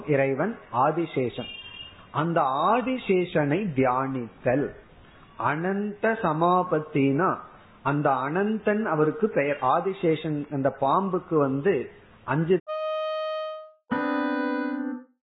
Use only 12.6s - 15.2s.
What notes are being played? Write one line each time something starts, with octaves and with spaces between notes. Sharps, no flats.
D#5
B3 C4 D4 B4